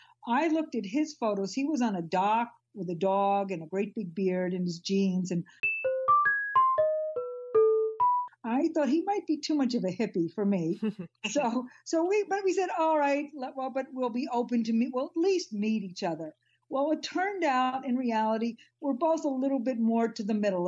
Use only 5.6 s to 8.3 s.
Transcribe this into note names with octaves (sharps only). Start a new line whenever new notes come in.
E7
C5
D6
G#6
C6
D#5
B4
A4
B5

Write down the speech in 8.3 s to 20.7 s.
I thought he might be too much of a hippie for me. so, so we, but we said, all right, well, but we'll be open to meet. We'll at least meet each other. Well, it turned out in reality, we're both a little bit more to the middle